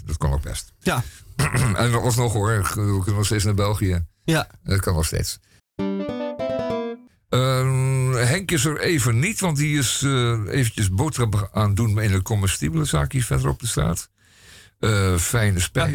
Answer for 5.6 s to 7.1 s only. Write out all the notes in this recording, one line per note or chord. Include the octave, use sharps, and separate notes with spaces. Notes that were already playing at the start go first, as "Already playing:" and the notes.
G3 D4
D4
B3
D4
C4 E4
C4
B3
A#3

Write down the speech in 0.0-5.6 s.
Dat kon ook best. ja. en dat was nog hoor. We kunnen nog steeds naar België. Ja. Dat kan nog steeds.